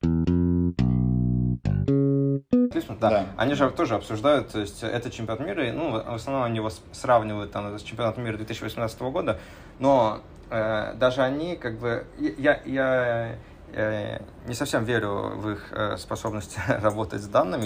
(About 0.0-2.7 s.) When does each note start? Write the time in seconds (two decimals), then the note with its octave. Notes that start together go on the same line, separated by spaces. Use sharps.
0.03 E2
0.27 F2
0.79 B1
1.65 G1
1.88 C#3
2.53 B3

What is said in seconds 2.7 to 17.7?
Клиффман, да. да. Они же тоже обсуждают, то есть это чемпионат мира, ну, в основном они его сравнивают там с чемпионатом мира 2018 года, но э, даже они, как бы, я я не совсем верю в их э, способность работать с данными,